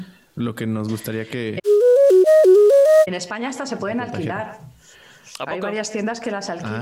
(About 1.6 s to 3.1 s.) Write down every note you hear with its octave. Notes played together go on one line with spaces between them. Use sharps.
G#4
B4
C#5
F#4
D#5
F#4
G#4
C#5
D#5